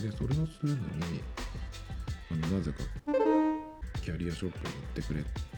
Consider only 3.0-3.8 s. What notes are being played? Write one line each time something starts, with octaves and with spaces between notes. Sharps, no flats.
D4
C5
A4
D#4